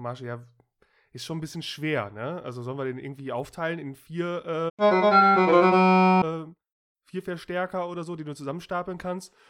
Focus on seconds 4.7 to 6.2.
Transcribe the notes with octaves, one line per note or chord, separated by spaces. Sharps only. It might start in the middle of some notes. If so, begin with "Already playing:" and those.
G#3
F#3
G#3
G3
G3
F#3
E3
F3
F#3
F#3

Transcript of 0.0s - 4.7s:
Marshall, ja, ist schon ein bisschen schwer, ne? Also sollen wir den irgendwie aufteilen in vier,